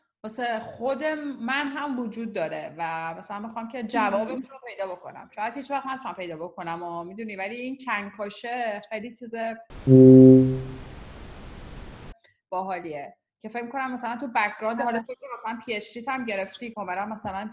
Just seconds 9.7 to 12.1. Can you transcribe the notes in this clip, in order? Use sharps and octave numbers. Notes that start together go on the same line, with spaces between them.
C3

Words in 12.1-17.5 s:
باحالیه. که فکر کنم مثلا تو background حالا تو که مثلا PhD هم گرفتی کاملا مثلا